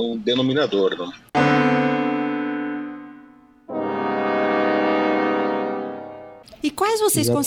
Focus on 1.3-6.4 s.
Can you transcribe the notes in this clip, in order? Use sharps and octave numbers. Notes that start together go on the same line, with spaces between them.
D3 B3 C4
G#2 C#3 G3 A#3 B3 D#4